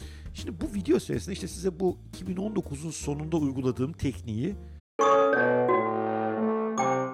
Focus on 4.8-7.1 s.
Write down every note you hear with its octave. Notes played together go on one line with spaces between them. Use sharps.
C#4 A4 C#6 D#6
B2 C#5
A2 F#4
A3
C3 G5 D6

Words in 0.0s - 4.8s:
Şimdi bu video serisinde işte size bu 2019'un sonunda uyguladığım tekniği